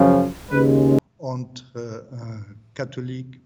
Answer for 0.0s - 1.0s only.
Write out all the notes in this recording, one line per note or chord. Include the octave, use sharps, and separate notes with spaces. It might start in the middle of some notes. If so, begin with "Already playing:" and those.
Already playing: F#2 C#3 F3
D#2 C#3 G#3 B4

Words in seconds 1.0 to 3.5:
entre euh, catholiques,